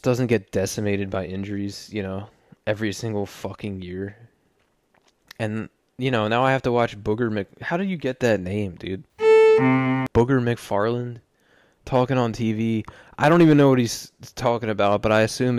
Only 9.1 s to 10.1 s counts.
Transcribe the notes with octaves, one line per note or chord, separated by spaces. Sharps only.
A4
C3